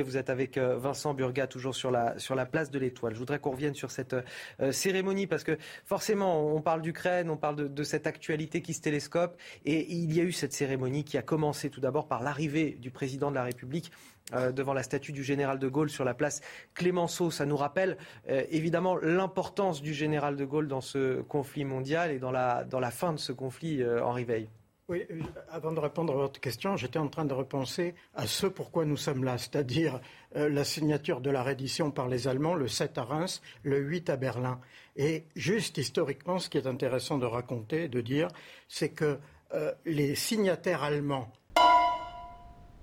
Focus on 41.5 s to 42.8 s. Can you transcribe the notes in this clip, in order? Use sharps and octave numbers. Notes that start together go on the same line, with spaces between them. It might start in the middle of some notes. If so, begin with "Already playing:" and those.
F5 B5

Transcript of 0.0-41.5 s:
Vous êtes avec Vincent Burga, toujours sur la, sur la place de l'Étoile. Je voudrais qu'on revienne sur cette cérémonie, parce que forcément, on parle d'Ukraine, on parle de, cette actualité qui se télescope. Et il y a eu cette cérémonie qui a commencé tout d'abord par l'arrivée du président de la République euh, devant la statue du général de Gaulle sur la place Clémenceau. Ça nous rappelle euh, évidemment l'importance du général de Gaulle dans ce conflit mondial et dans la, dans la fin de ce conflit, euh, Henri Veil. Oui, avant de répondre à votre question, j'étais en train de repenser à ce pourquoi nous sommes là, c'est-à-dire la signature de la reddition par les Allemands le 7 à Reims, le 8 à Berlin. Et juste historiquement, ce qui est intéressant de raconter, de dire, c'est que les signataires allemands,